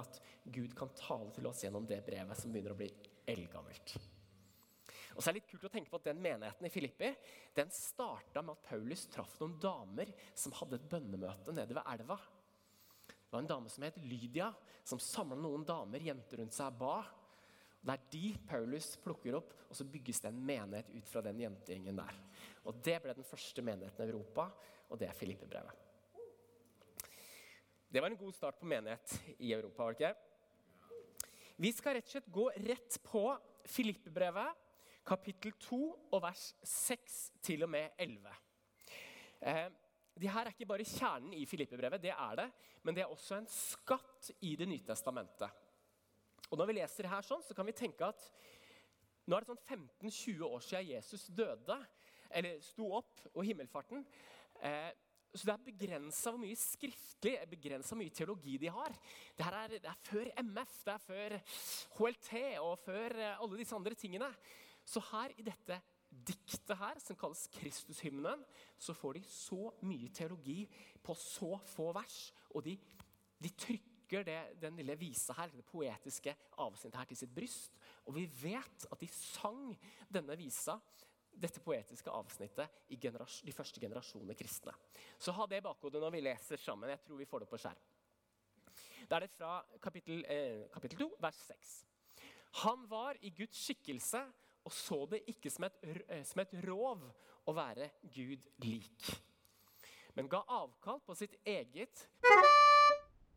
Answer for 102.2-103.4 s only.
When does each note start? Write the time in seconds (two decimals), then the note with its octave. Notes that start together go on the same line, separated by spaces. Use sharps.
102.24 B4
102.30 G#4
102.36 F#4
102.42 D5